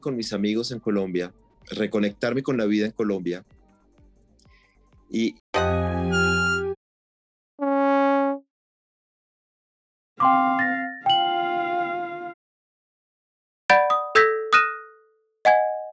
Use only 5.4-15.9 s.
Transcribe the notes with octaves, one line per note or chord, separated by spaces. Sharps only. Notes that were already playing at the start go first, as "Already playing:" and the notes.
F2 F3 G4 D#5 F#5 G#5
F6
C#4
C4 F5 G5 C6 D6
A6 A#6
F4 F5 G5 F#7
D5 F#5 B5 G6 A6 D7
D#6
A4 E6 G6 G#6 A#6 B6
D#6 F6 F#6 A#6 D#7 E7
D#5 F#5 G#5 G#6